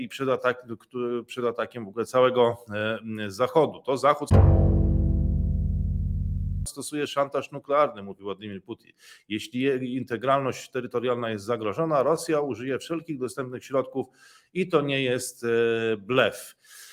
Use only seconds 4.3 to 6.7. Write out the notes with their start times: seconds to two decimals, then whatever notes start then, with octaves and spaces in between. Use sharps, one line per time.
4.31 F#1 D2